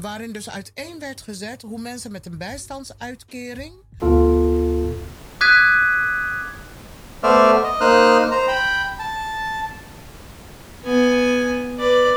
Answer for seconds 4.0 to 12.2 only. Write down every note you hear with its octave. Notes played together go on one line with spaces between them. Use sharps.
D2 B3 F4 A4
D6 D#6 F#6 G#6 B6 D#7
A3 B3 C5 D5 E5 F6
D#5
A#3 D#4 C5 D#6 F6 F#6
C5 A#5
G5 B5
A5
B3 G#5
B4 D5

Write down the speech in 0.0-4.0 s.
waarin dus uiteen werd gezet hoe mensen met een bijstandsuitkering